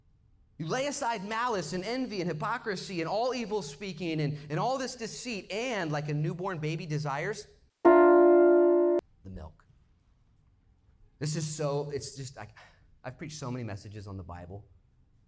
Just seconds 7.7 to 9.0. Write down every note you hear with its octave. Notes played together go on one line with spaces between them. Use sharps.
D4 F4 E5 A#5